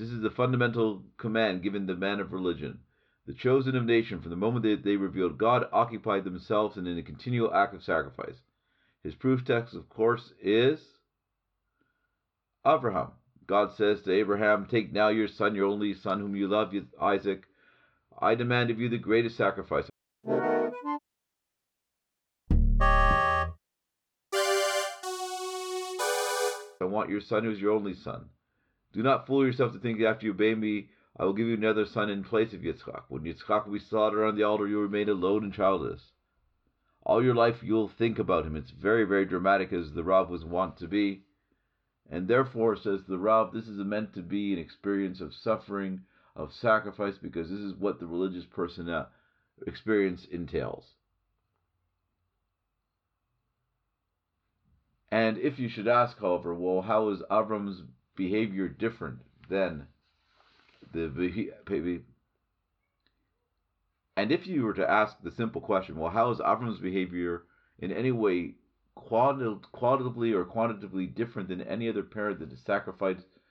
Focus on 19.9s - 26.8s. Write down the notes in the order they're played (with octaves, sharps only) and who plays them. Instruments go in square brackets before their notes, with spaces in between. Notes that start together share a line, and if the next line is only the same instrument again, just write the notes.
[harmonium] C3 D#3 A3 [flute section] F#4 A#4
[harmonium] D#3 A3 B3
B4
[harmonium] D4 [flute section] C6
[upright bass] D1
[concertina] G4 C#5 D#5
[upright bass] E2
[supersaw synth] G4 D5 F5 C6 F#6 G6
F#4
G#4 B4 D5 F#5 G5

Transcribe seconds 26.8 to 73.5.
I want your son who is your only son. Do not fool yourself to think that after you obey me, I will give you another son in place of Yitzchak. When Yitzchak will be slaughtered on the altar, you will remain alone and childless. All your life you'll think about him. It's very, very dramatic, as the Rav was wont to be. And therefore, says the Rav, this is meant to be an experience of suffering, of sacrifice, because this is what the religious person uh, experience entails. And if you should ask, however, well, how is Avram's behavior different than the behavior? And if you were to ask the simple question, well, how is Avram's behavior in any way qualitatively or quantitatively different than any other parent that has sacrificed